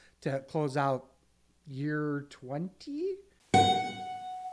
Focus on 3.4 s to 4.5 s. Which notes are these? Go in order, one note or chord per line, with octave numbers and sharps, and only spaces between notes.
F#5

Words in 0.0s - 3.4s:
to close out year 20,